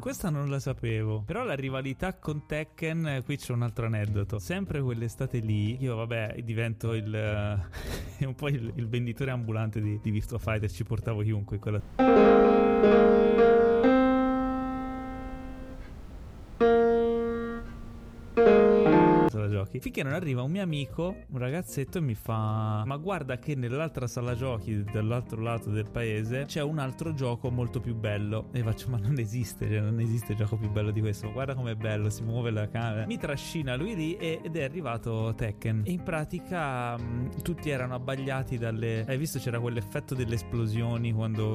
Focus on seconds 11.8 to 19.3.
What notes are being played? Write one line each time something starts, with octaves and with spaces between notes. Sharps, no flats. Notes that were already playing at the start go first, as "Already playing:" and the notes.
C4
A#3
G#3
A#3
A#3
G#3
A#3
A#3
C4
A#3
A#3
G#3
D#3
F3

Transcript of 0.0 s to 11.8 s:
Questa non la sapevo. Però la rivalità con Tekken eh, qui c'è un altro aneddoto. Sempre quell'estate lì io vabbè divento il un po' il, il venditore ambulante di, di Virtua Fighter ci portavo chiunque in quella